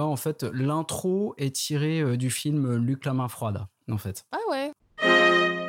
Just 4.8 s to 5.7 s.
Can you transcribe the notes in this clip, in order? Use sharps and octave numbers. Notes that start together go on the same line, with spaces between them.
F3 G#3 C4 D#5